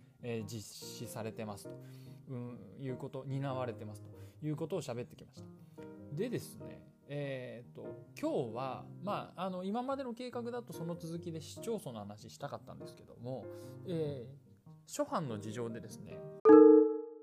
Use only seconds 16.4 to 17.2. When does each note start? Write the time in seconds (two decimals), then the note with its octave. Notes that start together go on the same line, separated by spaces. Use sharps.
16.45 A4
16.49 D#4
16.53 A#4